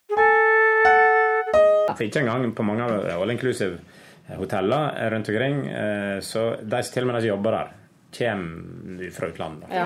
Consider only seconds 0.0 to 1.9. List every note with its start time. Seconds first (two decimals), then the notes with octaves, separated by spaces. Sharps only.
0.09 G#4
0.16 A4 G#5
0.85 F#5
1.46 A4
1.54 G#4 D#5